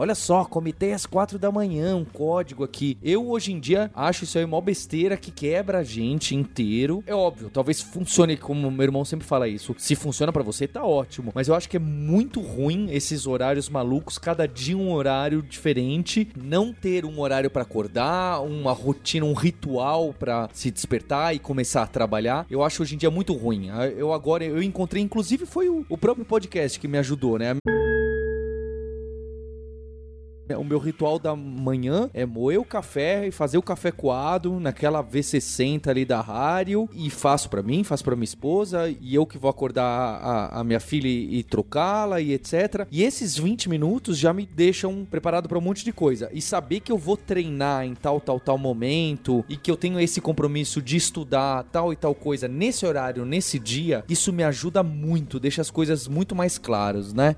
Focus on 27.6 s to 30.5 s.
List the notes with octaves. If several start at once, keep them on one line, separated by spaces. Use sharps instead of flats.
C#2 A#3 A4 G#6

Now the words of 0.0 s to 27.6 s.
olha só, comitei às quatro da manhã, um código aqui. Eu hoje em dia acho isso aí mó besteira que quebra a gente inteiro. É óbvio, talvez funcione como meu irmão sempre fala isso. Se funciona pra você, tá ótimo. Mas eu acho que é muito ruim esses horários malucos, cada dia um horário diferente, não ter um horário pra acordar, uma rotina, um ritual pra se despertar e começar a trabalhar. Eu acho hoje em dia muito ruim. Ah, Eu agora eu encontrei, inclusive foi o, próprio podcast que me ajudou, né?